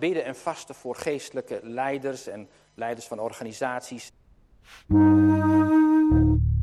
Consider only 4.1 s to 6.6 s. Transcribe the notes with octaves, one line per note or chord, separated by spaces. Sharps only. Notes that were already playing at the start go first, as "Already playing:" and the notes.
G2 D#4
D1